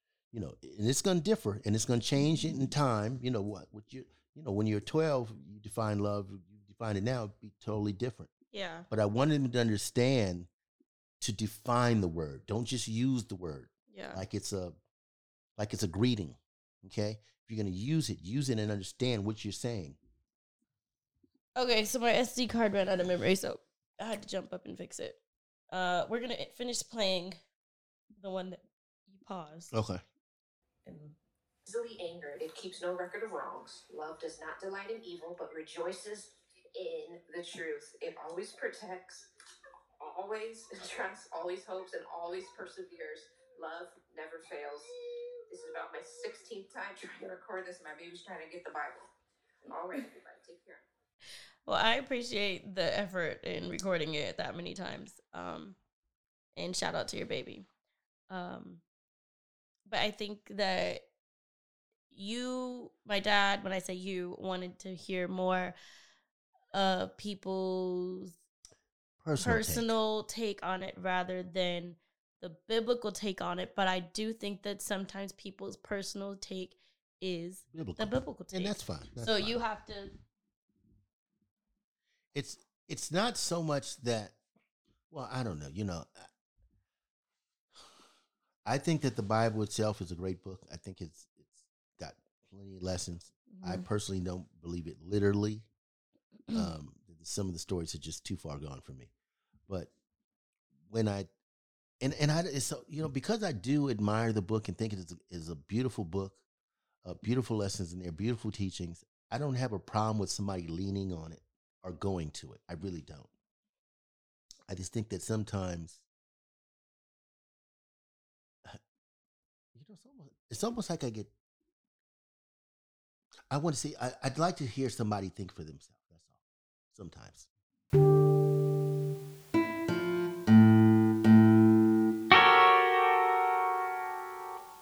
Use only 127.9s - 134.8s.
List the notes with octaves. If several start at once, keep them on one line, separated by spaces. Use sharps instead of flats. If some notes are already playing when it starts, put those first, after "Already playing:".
D3 G4
E4
F3
A2
A2
F#4 G4 A4 A#4 C#5